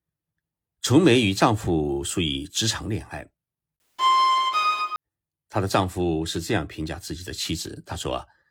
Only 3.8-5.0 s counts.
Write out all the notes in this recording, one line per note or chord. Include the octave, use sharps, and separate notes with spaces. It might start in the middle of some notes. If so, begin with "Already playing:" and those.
C6
D#6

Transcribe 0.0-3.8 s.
春梅与丈夫属于职场恋爱，